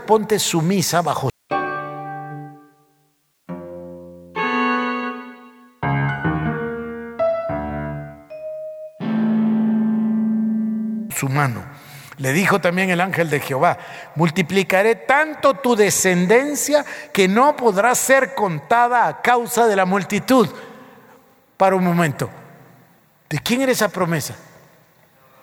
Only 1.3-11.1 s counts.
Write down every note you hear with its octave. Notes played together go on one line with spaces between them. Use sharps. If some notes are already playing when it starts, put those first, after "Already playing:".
D3 F#4 G4 D5 C#6 D6
F2
B3 G#4 A4 C#5
C#2
F#6
D#2
A#3
E5
D2
D#5
E3 G3 A3 C4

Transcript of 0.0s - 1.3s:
ponte sumisa bajo